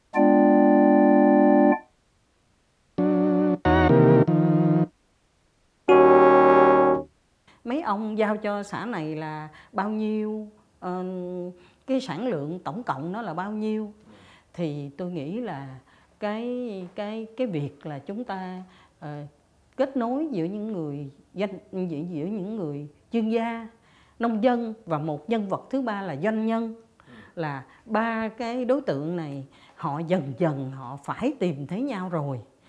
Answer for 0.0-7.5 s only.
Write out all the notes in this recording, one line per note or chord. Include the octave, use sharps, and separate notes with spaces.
G#3 B3 D4 F4 D5 G5
F#3 D4
E2 D#4 F#4 C#5 F#5 A#5
C3 D#3 E3 A#3 G4 A#4
D#3 F3
D#2 G3 C#4 F#4